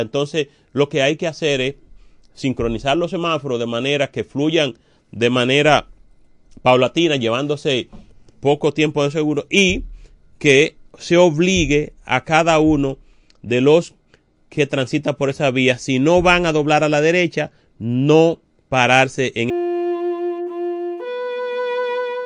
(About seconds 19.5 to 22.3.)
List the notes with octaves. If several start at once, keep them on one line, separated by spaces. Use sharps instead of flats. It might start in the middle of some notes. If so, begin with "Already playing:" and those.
Already playing: F4
F4
B4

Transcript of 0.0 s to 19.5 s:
Entonces, lo que hay que hacer es sincronizar los semáforos de manera que fluyan de manera paulatina, llevándose poco tiempo de seguro y que se obligue a cada uno de los que transita por esa vía, si no van a doblar a la derecha, no pararse en